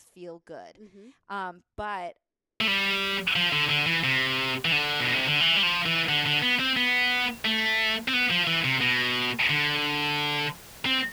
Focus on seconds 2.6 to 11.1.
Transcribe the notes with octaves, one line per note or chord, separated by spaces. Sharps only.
A3
G3
F3
D3
D3
E3
C3
E3
D3
B2
C3
D3
E3
G3
F3
E3
D3
D3
B3
C4
B3
A3
C4
B3
F3
E3
C3
B2
D3
C4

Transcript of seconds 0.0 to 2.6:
feel good. Mhm. Um but